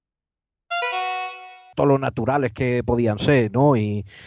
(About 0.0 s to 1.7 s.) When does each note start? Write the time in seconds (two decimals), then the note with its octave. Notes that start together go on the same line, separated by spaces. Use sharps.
0.72 F5
0.82 B4
0.93 F#4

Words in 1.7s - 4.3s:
todos los naturales que podían ser, ¿no? Y,